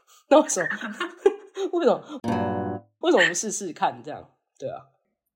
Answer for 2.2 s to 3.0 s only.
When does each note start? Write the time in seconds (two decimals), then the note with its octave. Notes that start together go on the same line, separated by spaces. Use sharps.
2.24 A#2
2.28 G2
2.32 F#3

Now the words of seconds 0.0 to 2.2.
那为什么？为什么？